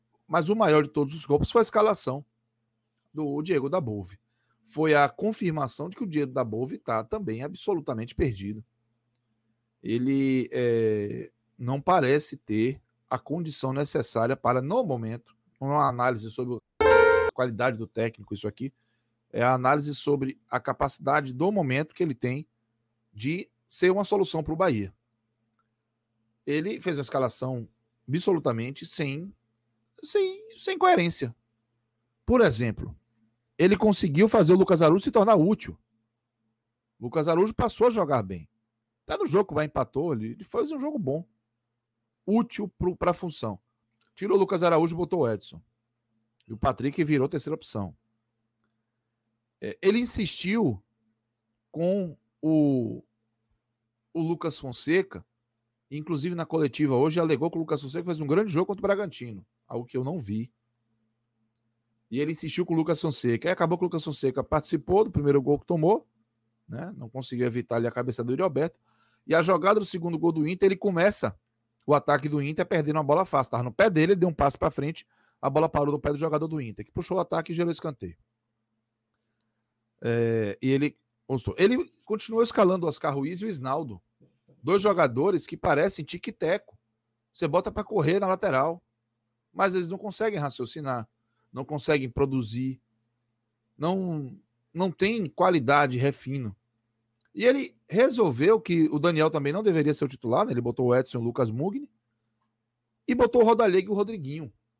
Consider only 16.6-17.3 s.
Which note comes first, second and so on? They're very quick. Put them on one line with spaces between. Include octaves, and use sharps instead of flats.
A4 C5 A#4